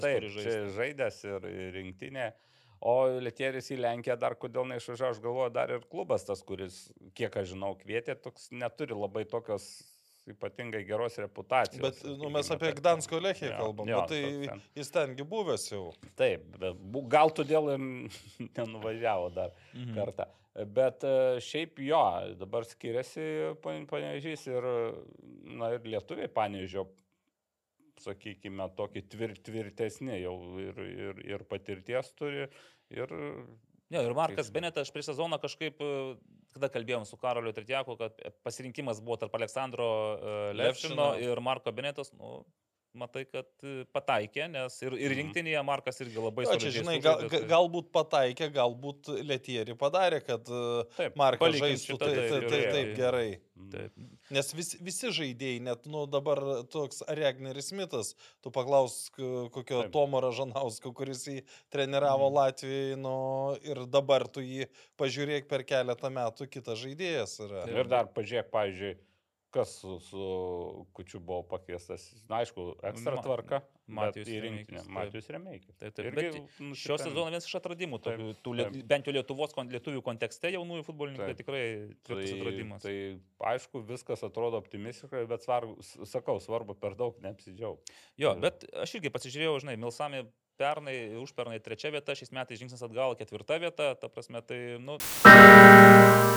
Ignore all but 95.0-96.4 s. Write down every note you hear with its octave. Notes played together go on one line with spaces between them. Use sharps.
A#2 G3 G#3 E6 G6 A#6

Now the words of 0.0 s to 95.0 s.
jis taip, turi žaisti. Žaidęs ir ir rinktinė. O Lietieris į Lenkiją dar kodėl neišvažiavo, aš galvoju, dar ir klubas tas, kuris, kiek aš žinau, kvietė, toks neturi labai tokios ypatingai geros reputacijos. Bet nu, mes apie. Gdansko Lechiją Jo, kalbam, jo, bet tai ten. jis tengi buvęs jau. Taip, bet gal todėl ir nenuvažiavo dar mhm. kartą. Bet e, šiaip jo, dabar skiriasi pan- panežys ir, na, ir lietuviai panežio, sakykime, tokį tvir, tvirtesnį jau ir, ir, ir patirties turi. Ir, Ne, ir Markas Benetas prieš sezoną kažkaip, e, kada kalbėjom su Karoliu Tretjaku, kad pasirinkimas buvo tarp Aleksandro e, Levšino Levšino. ir Marko Benetas, nu, matai, kad e, pataikė, nes ir, ir rinktinėje Markas irgi labai O čia, žinai, gal, tai- galbūt pataikė, galbūt Letieri padarė, kad Taip, Markas žaistų taip, taip, taip, taip, gerai. taip gerai. Taip. Nes vis, visi žaidėjai, net nu, dabar toks Regneris Mitas, tu paklausk k- kokio Taip. Tomo Ražanausko, kuris jį treniravo mm. Latvijai, nu, ir dabar tu jį pažiūrėk per keletą metų, kitas žaidėjas yra. ir dar pažiūrėk, pavyzdžiui, kas su, su kučiu buvo pakviestas. Na, aišku, ekstra Ma- tvarka. Matijus Remeikis, taip. Matijus Remeikis. Taip, taip. Irgi Bet nusipelnė. šio sezono vienas iš atradimų, Taip, tokių, tų, liet- taip. bent jau Lietuvos, lietuvių kontekste jaunųjų futbolininkų, tai Taip. tikrai tvirtas atradimas. Tai aišku, viskas atrodo optimistiškai, bet svarbu, sakau, svarbu per daug neapsidžiaugti. Jo, bet aš irgi pasižiūrėjau, žinai, Milsami pernai, užpernai trečia vieta, šiais metais žingsnis atgal ketvirta vieta, ta prasme, tai nu,